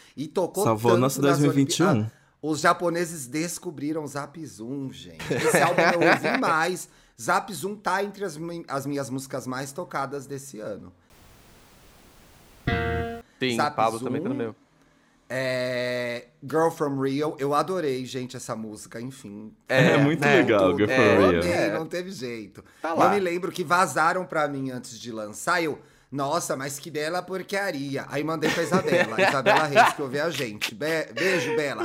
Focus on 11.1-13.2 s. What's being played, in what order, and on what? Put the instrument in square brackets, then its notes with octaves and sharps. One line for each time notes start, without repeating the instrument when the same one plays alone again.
[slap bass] E2 A#2 [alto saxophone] A#3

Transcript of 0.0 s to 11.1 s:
E tocou Salvou tanto nosso nas 2021. Olimpí- Ah, os japoneses descobriram Zap Zoom, gente. Esse álbum eu ouvi mais. Zap Zoom tá entre as, as minhas músicas mais tocadas desse ano.